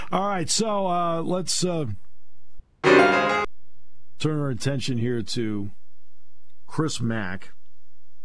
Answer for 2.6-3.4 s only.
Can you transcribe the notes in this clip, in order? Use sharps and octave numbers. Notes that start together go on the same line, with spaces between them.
D#3 F#3 G3 C#4 D4 C5
F5
G#3 C5
G#4